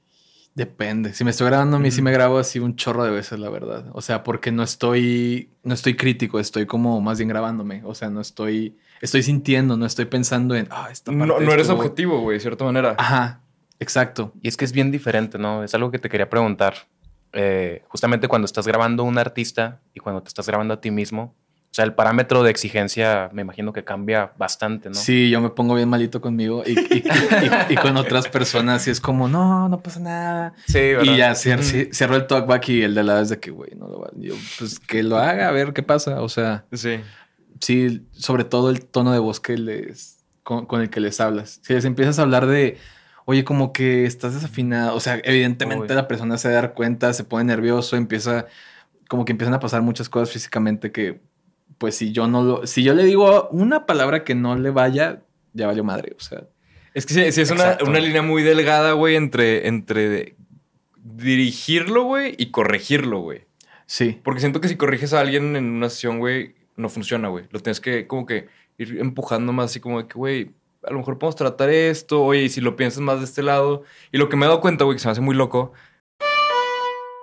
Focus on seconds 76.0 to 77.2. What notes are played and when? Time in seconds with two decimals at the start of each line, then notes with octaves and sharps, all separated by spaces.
76.22 D5
76.52 B4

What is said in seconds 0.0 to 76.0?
Depende. Si me estoy grabando a mí, sí me grabo así un chorro de veces, la verdad. O sea, porque no estoy, no estoy crítico, estoy como más bien grabándome. O sea, no estoy, estoy sintiendo, no estoy pensando en, ah, esta parte No, no eres estuvo- objetivo, güey, de cierta manera. Ajá, exacto. Y es que es bien diferente, ¿no? Es algo que te quería preguntar. Eh, justamente cuando estás grabando un artista y cuando te estás grabando a ti mismo, o sea, el parámetro de exigencia me imagino que cambia bastante, ¿no? Sí, yo me pongo bien malito conmigo y, y- y- y con otras personas y es como, no, no pasa nada. Sí, ¿verdad? Y ya cier- ci- cierro el talkback y el de la vez de que, güey, no lo va. Yo, pues que lo haga, a ver qué pasa. O sea, Sí. sí, sobre todo el tono de voz que les, con, con el que les hablas. Si les empiezas a hablar de, oye, como que estás desafinado, o sea, evidentemente Uy. la persona se da cuenta, se pone nervioso, empieza, como que empiezan a pasar muchas cosas físicamente que, pues si yo no lo, si yo le digo una palabra que no le vaya, ya valió madre, o sea. Es que sí, sí es una, una línea muy delgada, güey, entre, entre dirigirlo, güey, y corregirlo, güey. Sí, Porque siento que si corriges a alguien en una sesión, güey, no funciona, güey. Lo tienes que como que ir empujando más así como de que, güey, a lo mejor podemos tratar esto, oye, y si lo piensas más de este lado. Y lo que me he dado cuenta, güey, que se me hace muy loco,